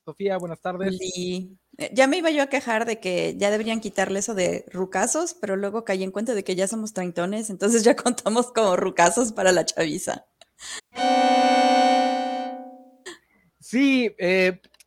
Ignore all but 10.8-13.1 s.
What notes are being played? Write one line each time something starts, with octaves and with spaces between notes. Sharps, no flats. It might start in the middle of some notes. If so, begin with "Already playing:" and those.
B3 C4 D4 F#5 G5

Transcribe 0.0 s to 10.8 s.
Sofía, buenas tardes. Sí. Eh, ya me iba yo a quejar de que ya deberían quitarle eso de rucazos, pero luego caí en cuenta de que ya somos treintones, entonces ya contamos como rucazos para la chaviza.